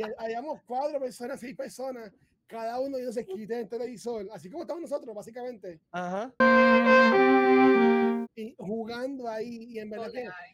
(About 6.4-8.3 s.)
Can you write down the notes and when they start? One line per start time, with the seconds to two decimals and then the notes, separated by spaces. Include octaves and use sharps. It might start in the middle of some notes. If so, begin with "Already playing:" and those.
Already playing: A#3 C5
6.86 C5
7.17 C4 G4
7.47 C4
7.78 A#3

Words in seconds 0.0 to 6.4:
hayamos cuatro personas, seis personas, cada uno de ellos se quita en el televisor, así como estamos nosotros, básicamente, Ajá.